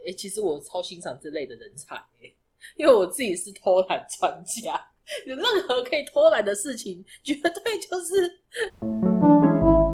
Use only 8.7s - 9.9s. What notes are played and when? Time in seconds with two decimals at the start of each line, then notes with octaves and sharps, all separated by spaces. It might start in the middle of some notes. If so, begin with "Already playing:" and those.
8.82 A2
9.03 F#3 A3
9.22 E3 D4
9.42 G#3 C#4 E4
9.62 G#1 E4